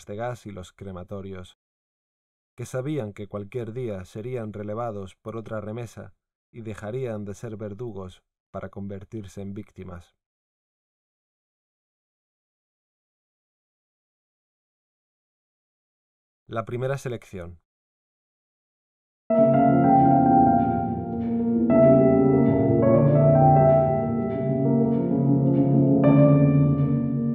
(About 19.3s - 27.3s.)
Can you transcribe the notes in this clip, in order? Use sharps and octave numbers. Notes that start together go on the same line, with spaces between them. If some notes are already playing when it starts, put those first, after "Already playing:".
Already playing: A#3 E5
C#3
C#3 F5
F3
C#3 G5
E2
F5
E2
G5
G3
A#2 F5
F3
A#2
A#3
A#3
A#3
A#3
E2
C#3 E5
G3
G3
C#3
A#3
A#2
A#2
A#3 C#5
D3 D5
F2
E5
D3
G5
A#3
G3 E5
G3
A#2
A#3
G3
C#3
C#3
A#3
A#3
F3
C#3
C#3
F3
C#3
A3
C#3
D3 D5
F2
A#3
D3
C#3
A#3
C#3
A#3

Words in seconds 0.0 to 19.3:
de gas y los crematorios, que sabían que cualquier día serían relevados por otra remesa y dejarían de ser verdugos para convertirse en víctimas. La primera selección.